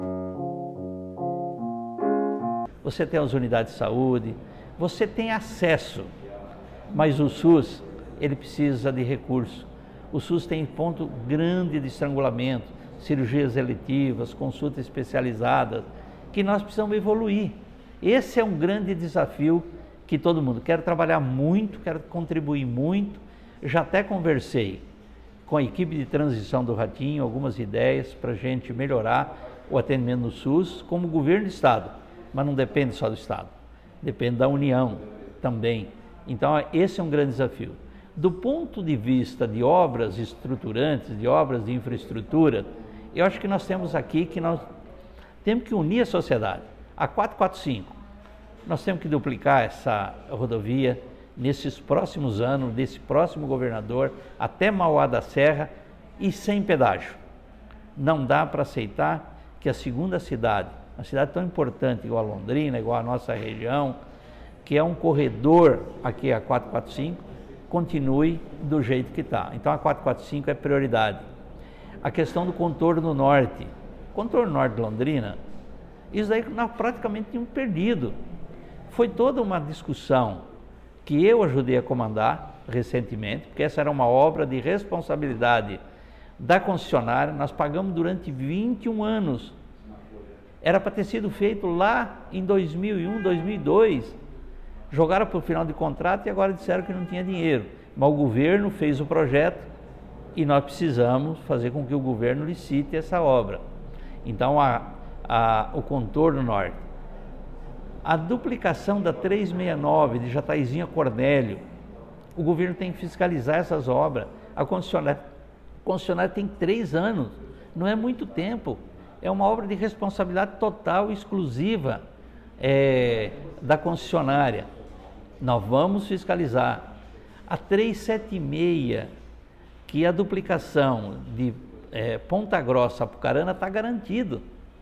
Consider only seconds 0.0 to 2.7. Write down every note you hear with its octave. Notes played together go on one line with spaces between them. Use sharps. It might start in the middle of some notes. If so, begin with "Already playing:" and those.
Already playing: F#2
C#3 F3
F#2
C#3 F3
A#2
G#3 C#4 F4
A#2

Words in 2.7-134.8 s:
você tem as unidades de saúde, você tem acesso, mas o SUS, ele precisa de recurso. O SUS tem ponto grande de estrangulamento, cirurgias eletivas, consultas especializadas, que nós precisamos evoluir. Esse é um grande desafio que todo mundo quer trabalhar muito, quer contribuir muito. Já até conversei com a equipe de transição do Ratinho, algumas ideias para a gente melhorar o atendimento no SUS, como governo de Estado, mas não depende só do Estado, depende da União também. Então, esse é um grande desafio. Do ponto de vista de obras estruturantes, de obras de infraestrutura, eu acho que nós temos aqui que nós temos que unir a sociedade. A 445, nós temos que duplicar essa rodovia nesses próximos anos, desse próximo governador, até Mauá da Serra e sem pedágio. Não dá para aceitar que a segunda cidade, uma cidade tão importante igual a Londrina, igual a nossa região, que é um corredor aqui a 445, continue do jeito que está. Então a 445 é prioridade. A questão do contorno norte, contorno norte de Londrina, isso aí nós praticamente tínhamos perdido. Foi toda uma discussão que eu ajudei a comandar recentemente, porque essa era uma obra de responsabilidade da concessionária, nós pagamos durante 21 anos. Era para ter sido feito lá em 2001, 2002. Jogaram para o final de contrato e agora disseram que não tinha dinheiro. Mas o governo fez o projeto e nós precisamos fazer com que o governo licite essa obra. Então, a, a, o contorno norte. A duplicação da 369 de Jataizinha Cornélio, o governo tem que fiscalizar essas obras. A concessionária, a concessionária tem três anos, não é muito tempo. É uma obra de responsabilidade total, exclusiva é, da concessionária. Nós vamos fiscalizar. A 376, que é a duplicação de é, Ponta Grossa, Apucarana, está garantido.